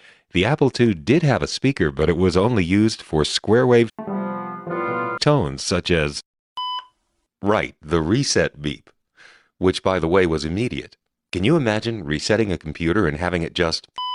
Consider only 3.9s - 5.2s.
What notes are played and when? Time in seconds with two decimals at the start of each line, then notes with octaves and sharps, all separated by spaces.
3.99 A3
4.07 C3 F3 G3 B3
4.67 A2 F3 G3 B3 F4
4.88 B2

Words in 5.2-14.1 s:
tones such as Right, the reset beep, which by the way was immediate. Can you imagine resetting a computer and having it just